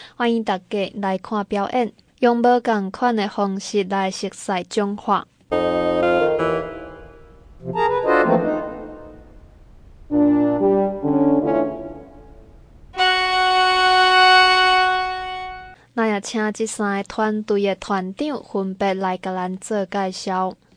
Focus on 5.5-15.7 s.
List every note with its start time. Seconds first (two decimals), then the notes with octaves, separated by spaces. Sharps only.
5.52 F2 D#4
6.02 F4
6.20 D#3
6.39 D#2 E3
7.62 C3 F3
7.75 G#4 A#4 A5 A#5
7.87 B4
8.05 D4 F4 F#4 A4 C5 D#5
8.23 E3 F3 A3 A#3 C4
8.41 D#4
10.11 A#2 D4
10.60 G3
11.02 D3 C#4
11.41 E2 D3 A3 C#4 E4 F4
12.96 F#4 F#5